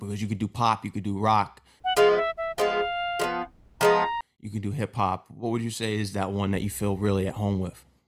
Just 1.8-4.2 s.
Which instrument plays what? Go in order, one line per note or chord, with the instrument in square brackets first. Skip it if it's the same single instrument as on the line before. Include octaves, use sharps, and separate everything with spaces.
[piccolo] F#5
[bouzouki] F3 G#3 B3 [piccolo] F5
[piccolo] D#5
E5
E5
[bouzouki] F3 G#3 B3 [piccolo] F5
[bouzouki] F3 G#3 B3
[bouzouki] F3 G#3 B3 [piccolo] A#5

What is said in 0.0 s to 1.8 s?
Because you could do pop, you could do rock,